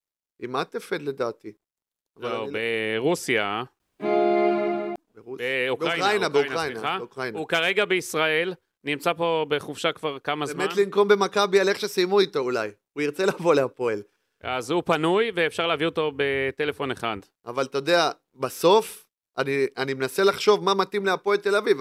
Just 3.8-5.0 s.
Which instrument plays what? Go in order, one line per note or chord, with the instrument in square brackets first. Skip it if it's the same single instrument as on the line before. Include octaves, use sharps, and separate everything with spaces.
[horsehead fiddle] G#3 F4